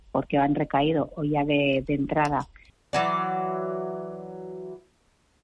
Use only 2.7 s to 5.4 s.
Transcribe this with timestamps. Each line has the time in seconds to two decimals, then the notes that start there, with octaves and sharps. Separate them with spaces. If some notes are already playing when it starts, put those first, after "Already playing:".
2.93 E3 F#3 D5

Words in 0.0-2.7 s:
porque han recaído o ya de entrada